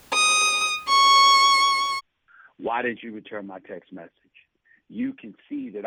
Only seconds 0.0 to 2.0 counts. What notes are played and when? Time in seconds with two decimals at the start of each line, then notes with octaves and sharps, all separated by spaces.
0.13 D#6
0.88 C#6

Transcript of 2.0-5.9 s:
Why didn't you return my text message? You can see that